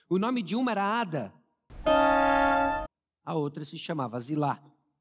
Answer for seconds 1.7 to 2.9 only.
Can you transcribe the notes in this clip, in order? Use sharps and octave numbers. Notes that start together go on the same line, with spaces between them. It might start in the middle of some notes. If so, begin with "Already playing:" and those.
C#4 D#4 F5 A5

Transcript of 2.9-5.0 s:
a outra se chamava Zilá.